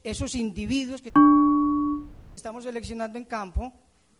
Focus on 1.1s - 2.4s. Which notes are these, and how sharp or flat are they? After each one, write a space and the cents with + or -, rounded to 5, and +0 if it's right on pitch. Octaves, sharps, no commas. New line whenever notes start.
D4 +5 C#6 +20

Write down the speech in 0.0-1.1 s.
esos individuos que